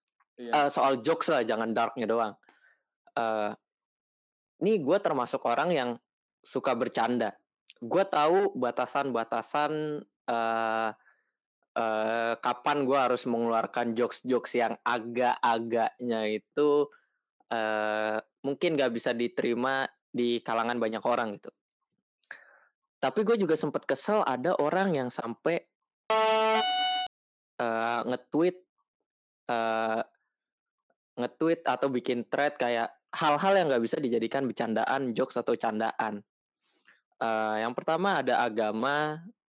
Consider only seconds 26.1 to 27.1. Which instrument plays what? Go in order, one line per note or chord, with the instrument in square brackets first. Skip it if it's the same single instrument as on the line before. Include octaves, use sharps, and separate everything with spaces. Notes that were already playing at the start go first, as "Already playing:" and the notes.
Already playing: [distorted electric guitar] A3 [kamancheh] E5
[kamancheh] F#5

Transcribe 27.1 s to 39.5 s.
eh, nge-tweet eh, nge-tweet atau bikin thread kayak hal-hal yang nggak bisa dijadikan bercandaan, jokes atau candaan. Eh, yang pertama ada agama,